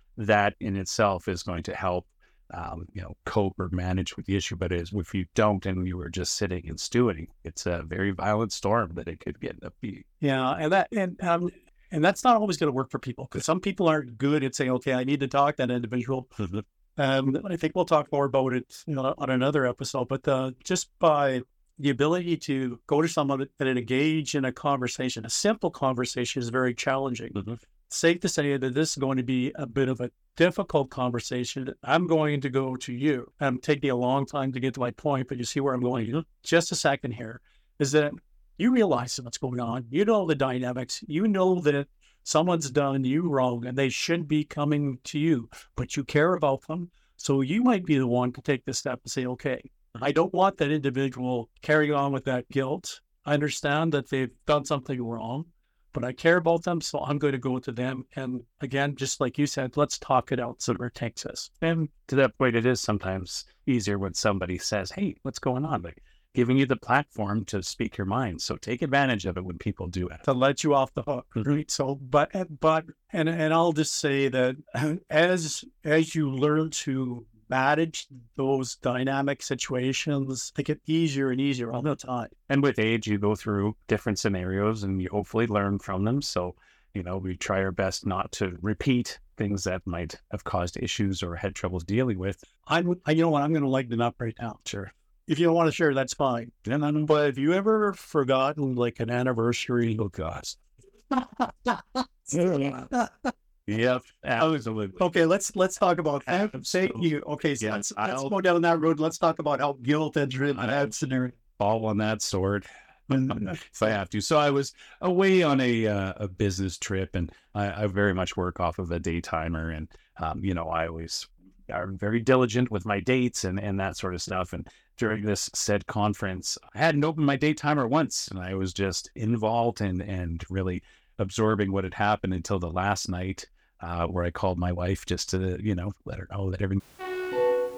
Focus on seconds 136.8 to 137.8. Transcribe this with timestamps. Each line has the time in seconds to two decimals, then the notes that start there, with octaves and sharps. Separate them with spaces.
137.00 F#4
137.32 C#4 B4 A5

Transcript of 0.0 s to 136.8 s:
that in itself is going to help um, you know, cope or manage with the issue. But is if you don't and you were just sitting and stewing, it's a very violent storm that it could get up being. Yeah, and that and um, and that's not always going to work for people because some people aren't good at saying, okay, I need to talk to that individual. Mm-hmm. Um, I think we'll talk more about it you know, on another episode. But uh, just by the ability to go to someone and engage in a conversation, a simple conversation is very challenging. Mm-hmm. Safe to say that this is going to be a bit of a difficult conversation. I'm going to go to you. I'm taking a long time to get to my point, but you see where I'm going. Mm-hmm. Just a second here is that you realize what's going on. You know the dynamics. You know that someone's done you wrong and they shouldn't be coming to you, but you care about them. So you might be the one to take the step and say, okay, I don't want that individual carrying on with that guilt. I understand that they've done something wrong, but I care about them. So I'm going to go to them. And again, just like you said, let's talk it out so it takes us. And to that point, it is sometimes easier when somebody says, Hey, what's going on? Like, giving you the platform to speak your mind. So take advantage of it when people do it. To let you off the hook. Mm-hmm. Right. So, but, but, and, and I'll just say that as, as you learn to manage those dynamic situations, they get easier and easier all the time. And with age, you go through different scenarios and you hopefully learn from them. So, you know, we try our best not to repeat things that might have caused issues or had troubles dealing with. I'm, you know what? I'm going to lighten it up right now. Sure if you don't want to share, that's fine. Yeah, no, no. But have you ever forgotten like an anniversary? Oh gosh. yep, absolutely. Okay, let's let's talk about say you. Okay, so yes, let's, let's go down that road. Let's talk about how guilt entered in that scenario. Fall on that sword. if I have to. So I was away on a uh, a business trip, and I, I, very much work off of a day timer, and um, you know I always I'm very diligent with my dates and, and that sort of stuff. And during this said conference, I hadn't opened my date timer once, and I was just involved and and really absorbing what had happened until the last night. Uh, where I called my wife just to, you know, let her know that everything